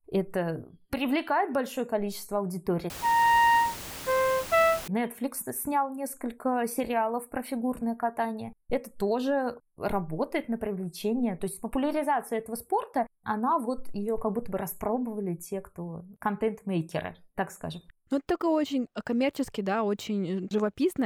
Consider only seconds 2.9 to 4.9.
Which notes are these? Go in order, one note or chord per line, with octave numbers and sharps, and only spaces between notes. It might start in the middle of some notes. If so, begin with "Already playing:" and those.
A#5
C5
E5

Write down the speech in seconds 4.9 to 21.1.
Netflix снял несколько сериалов про фигурное катание. Это тоже работает на привлечение. То есть популяризация этого спорта, она вот ее как будто бы распробовали те, кто контент-мейкеры, так скажем. Ну, это такое очень коммерчески, да, очень живописно.